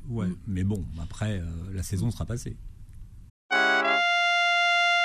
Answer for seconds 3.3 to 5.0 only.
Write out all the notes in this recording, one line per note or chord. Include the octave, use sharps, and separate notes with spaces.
G#3 C#4 E4 G4 F#5
F5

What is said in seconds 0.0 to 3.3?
Ouais, mm. mais bon, après euh, la saison sera passée.